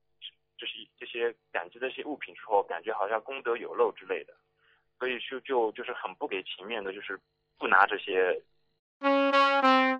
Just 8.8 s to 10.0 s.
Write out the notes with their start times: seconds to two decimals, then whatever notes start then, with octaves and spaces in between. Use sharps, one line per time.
9.03 C#4
9.32 C#4
9.61 C4